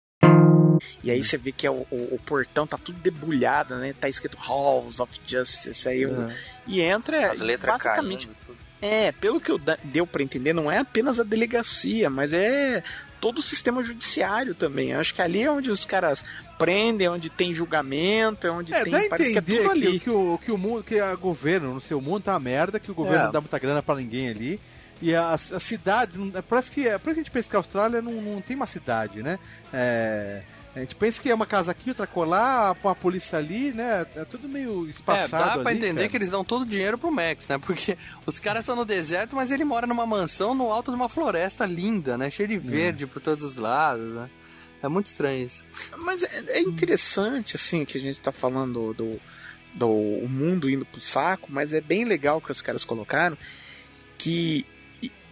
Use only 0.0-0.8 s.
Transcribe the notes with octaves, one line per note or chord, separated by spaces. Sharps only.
D#3 F3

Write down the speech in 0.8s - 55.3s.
E aí você vê que é o, o, o portão tá tudo debulhado, né? Tá escrito Halls of Justice aí É. e entra As letras basicamente caindo, tudo. É, pelo que eu deu pra entender, não é apenas a delegacia, mas é todo o sistema judiciário também. Eu acho que ali é onde os caras prendem, é onde tem julgamento, é onde É, tem. dá Parece que é entender tudo que, ali. que o, que o mundo, que a governo, não sei, o mundo tá uma merda, que o governo É. não dá muita grana pra ninguém ali. E as, as cidades, não- parece que, por que a gente pensa que a Austrália não, não tem uma cidade, né? É, a gente pensa que é uma casa aqui, outra colar, uma polícia ali, né? É tudo meio É, espaçado dá pra ali, entender cara. que eles dão todo o dinheiro pro Max, né? Porque os caras estão no deserto, mas ele mora numa mansão no alto de uma floresta linda, né? Cheio de verde por todos os lados, né? É muito estranho isso. Mas é, é interessante, assim, que a gente tá falando do, do mundo indo pro saco, mas é bem legal que os caras colocaram que